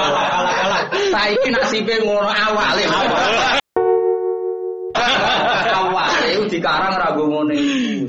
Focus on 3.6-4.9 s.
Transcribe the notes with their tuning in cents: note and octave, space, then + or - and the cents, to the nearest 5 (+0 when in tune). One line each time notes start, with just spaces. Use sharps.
F#4 +0 A#4 -40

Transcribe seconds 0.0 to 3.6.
Saiki nasibe ngono awale.